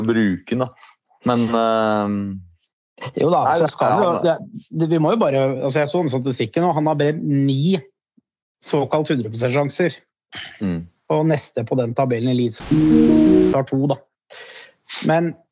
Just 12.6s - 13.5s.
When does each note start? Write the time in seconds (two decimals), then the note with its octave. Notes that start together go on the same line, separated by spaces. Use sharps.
12.71 D#3
12.90 A#3
13.08 D#4
13.26 F#3